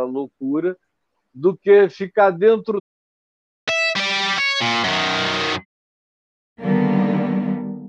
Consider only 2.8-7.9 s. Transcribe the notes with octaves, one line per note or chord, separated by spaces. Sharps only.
E5
G3 D5
C#5
A#2
F#2 D#3
D3 D#3 G3 A#3 B3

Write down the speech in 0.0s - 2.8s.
loucura do que ficar dentro